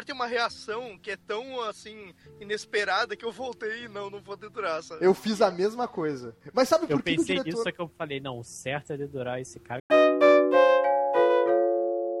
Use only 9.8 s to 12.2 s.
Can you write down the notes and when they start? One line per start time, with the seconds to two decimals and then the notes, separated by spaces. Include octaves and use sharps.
9.90 D4 F#4 B4 D#5
10.21 D4 F#4 B4 D5
10.53 C5 C#5 F5 G#5
10.84 C#5 F5 G#5
11.15 F4 A4 B4 C#5 F5
11.46 F4 A4 C#5 F5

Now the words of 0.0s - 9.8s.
tem uma reação que é tão assim inesperada que eu voltei e não, não vou dedurar, sabe? Eu fiz a mesma coisa. Mas sabe Eu por que o pensei diretor... nisso, só que eu falei, não, o certo é dedurar esse cara.